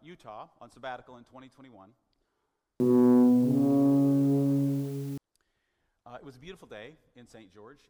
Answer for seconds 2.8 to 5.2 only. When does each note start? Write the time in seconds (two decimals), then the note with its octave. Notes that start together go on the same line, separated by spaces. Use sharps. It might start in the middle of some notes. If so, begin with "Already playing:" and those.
Already playing: B2
3.44 C#3